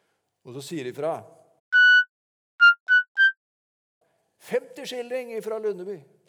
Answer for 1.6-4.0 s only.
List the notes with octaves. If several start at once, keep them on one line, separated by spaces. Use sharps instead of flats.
F#6
F6
F#6
G6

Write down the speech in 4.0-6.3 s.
50 skilling fra Lundeby,